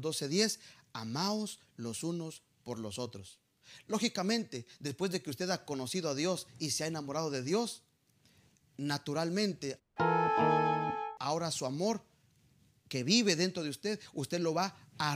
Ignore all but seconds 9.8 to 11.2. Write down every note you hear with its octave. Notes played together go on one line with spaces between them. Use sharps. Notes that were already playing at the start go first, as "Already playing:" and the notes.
E3 F4 A4 A#4 G#5
D#3 A#3 E4